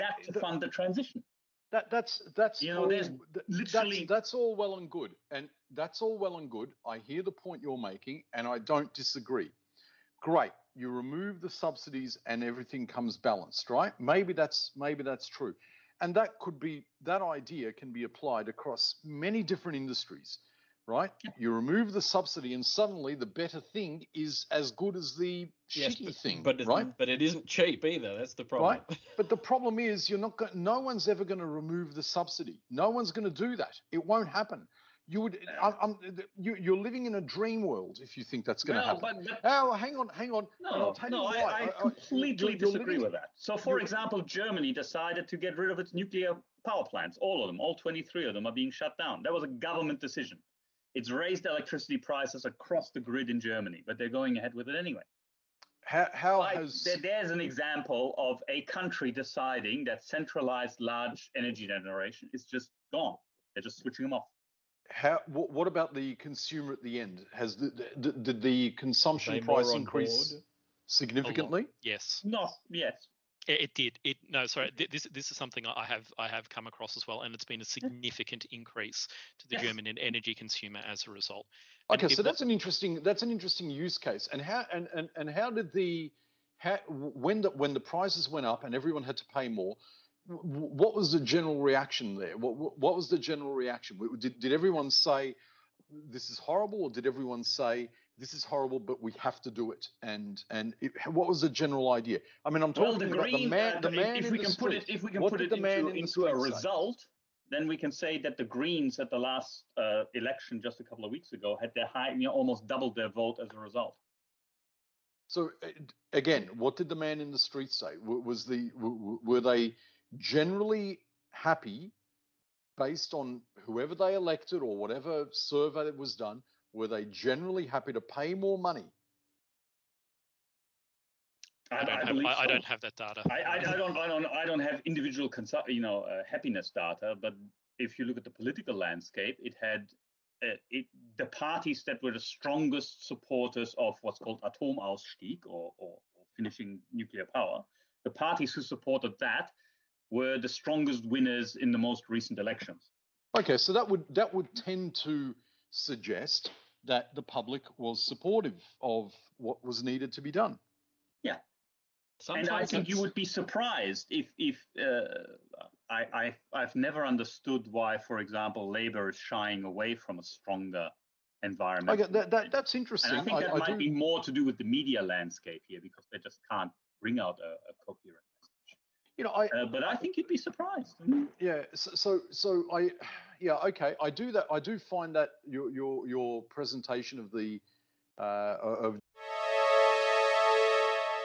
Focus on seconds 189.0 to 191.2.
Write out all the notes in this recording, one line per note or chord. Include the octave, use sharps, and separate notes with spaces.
A4 C#5 D#5 E5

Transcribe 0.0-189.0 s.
that to the- fund the transition. That that's that's You know, all, there's literally- that's, that's all well and good, and that's all well and good. I hear the point you're making, and I don't disagree. Great, you remove the subsidies and everything comes balanced, right? Maybe that's maybe that's true, and that could be that idea can be applied across many different industries, right? You remove the subsidy, and suddenly the better thing is as good as the Yes, shitty but, thing, but right? but it isn't cheap either. That's the problem. Right. But the problem is, you're not. Go- no one's ever going to remove the subsidy. No one's going to do that. It won't happen. You would. I'm, I'm, you, you're living in a dream world if you think that's going to No, happen. but- oh, hang on, hang on. No, tell no, you I, why. I completely you're disagree living- with that. So, for example, Germany decided to get rid of its nuclear power plants. All of them, all 23 of them, are being shut down. That was a government decision. It's raised electricity prices across the grid in Germany, but they're going ahead with it anyway. how, how Like, has there- there's an example of a country deciding that centralized large energy generation is just gone. They're just switching them off. How what, what about the consumer at the end? Has the, the, did the consumption They price on increase board? significantly? Yes. No, yes. It, it did. It no, sorry. th- This this is something I have I have come across as well, and it's been a significant increase to the Yes. German energy consumer as a result. And Okay, so that's an interesting that's an interesting use case. And how and and, and how did the how, when the when the prices went up and everyone had to pay more, w- w- what was the general reaction there? What what what was the general reaction? Did did everyone say this is horrible, or did everyone say this is horrible, but we have to do it? And and it, what was the general idea? I mean, I'm Well, talking the about the man, uh, the if- man if, in we can put it, if we can put it the man into, in the into a street say? result, then we can say that the Greens at the last uh, election just a couple of weeks ago had their high, you know, almost doubled their vote as a result. So uh, again, what did the man in the street say? Was the were they generally happy based on whoever they elected or whatever survey that was done? Were they generally happy to pay more money? I don't have believe I, I don't have that data. I, I, I don't I don't I don't have individual consu- you know uh, happiness data, but if you look at the political landscape, it had uh, it the parties that were the strongest supporters of what's called Atomausstieg or, or, or finishing nuclear power. The parties who supported that were the strongest winners in the most recent elections. Okay, so that would that would tend to suggest that the public was supportive of what was needed to be done. Yeah. And I think you would be surprised if if uh, I, I I've never understood why, for example, Labour is shying away from a stronger environment. Okay, that, that that's interesting. and I think that I might do- be more to do with the media landscape here because they just can't bring out a, a coherent message. You know, I, Uh, but I think you'd be surprised. Yeah, so, so so I, yeah, okay, I do that. I do find that your your your presentation of the uh, of